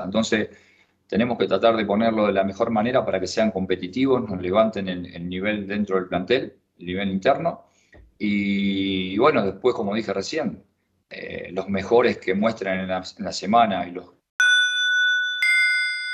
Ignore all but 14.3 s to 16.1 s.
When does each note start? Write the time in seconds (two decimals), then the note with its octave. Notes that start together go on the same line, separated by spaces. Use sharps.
14.40 F#6
15.42 C7